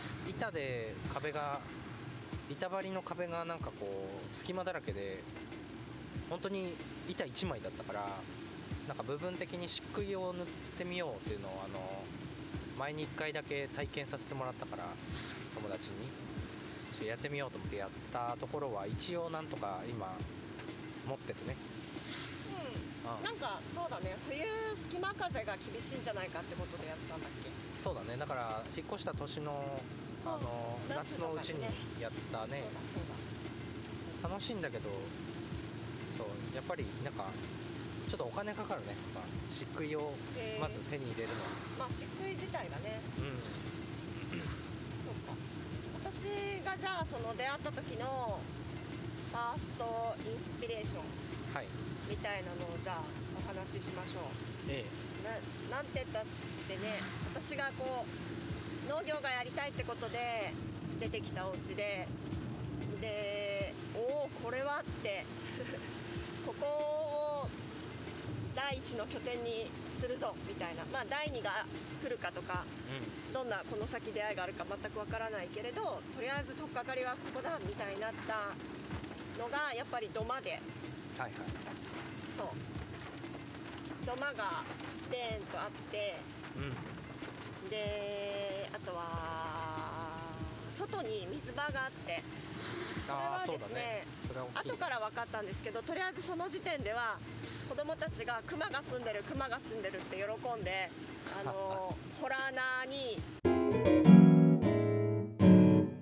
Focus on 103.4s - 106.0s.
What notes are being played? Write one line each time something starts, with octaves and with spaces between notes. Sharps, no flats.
C4 E4 F4 G#4
B2 A4 B4
D#4 F4 B4 C#5 D5
E3 F#3 A#3 C#4
A2 G#3 D4 E4
G#2 B2 D3 F#3 G#3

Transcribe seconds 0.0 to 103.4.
板で壁が板張りの壁がなんかこう隙間だらけで本当に 板1枚だったから なんか部分的に漆喰を塗ってみようっていうのをあの 前に1回だけ体験させてもらったから 友達に。ちょやってみようと思ってやったところは一応なんとか今持ってるね、うん。うん。なんかそうだね。冬隙間風が厳しいんじゃないかってことでやったんだっけ？そうだね。だから引っ越した年のあのうん夏のうちにやったね。楽しいんだけどそうやっぱりなんかちょっとお金かかるね。やっぱ漆喰をまず手に入れるの。はまあ漆喰自体がね。うん。そうか。私がじゃあその出会った時のファーストインスピレーションはい。みたいなのをじゃあお話ししましょう。えななんて言ったってね私がこう農業がやりたいってことで出てきたお家ででおおこれはってここを第一の拠点にするぞみたいな。まあ第二が来るかとかどんなこの先出会いがあるか全くわからないけれどとりあえず取っかかりはここだみたいになったのがやっぱり土間で。はいはい。そう。土間がデーンとあってうん。であとは外に水場があってそれはですねそれは大きいね。後から分かったんですけどとりあえずその時点では子供たちがクマが住んでるクマが住んでるって喜んであの ホラー穴に